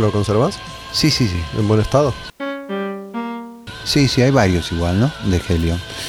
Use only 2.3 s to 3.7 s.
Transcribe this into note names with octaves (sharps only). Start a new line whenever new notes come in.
C#4
G3
A#3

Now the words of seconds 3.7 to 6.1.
Sí, sí, hay varios igual, ¿no? De Helion.